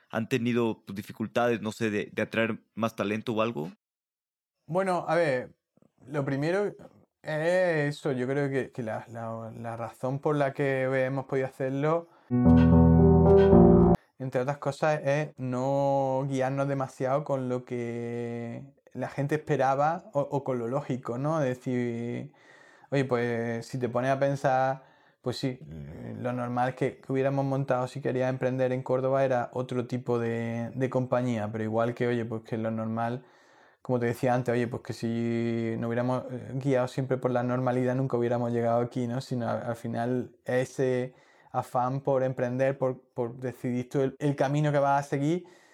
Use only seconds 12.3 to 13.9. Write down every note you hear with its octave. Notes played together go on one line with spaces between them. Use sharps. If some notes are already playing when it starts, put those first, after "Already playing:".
Already playing: B2 F#4
E2
E2
G3
G3
A#1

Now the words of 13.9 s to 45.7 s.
entre otras cosas, es no guiarnos demasiado con lo que la gente esperaba o, o con lo lógico, ¿no? Es decir, oye, pues si te pones a pensar pues sí, lo normal que, que, hubiéramos montado si quería emprender en Córdoba era otro tipo de, compañía, pero igual que, oye, pues que lo normal, como te decía antes, oye, pues que si no hubiéramos eh, guiado siempre por la normalidad nunca hubiéramos llegado aquí, ¿no? Sino al, final ese afán por emprender, por, decidir tú el, camino que vas a seguir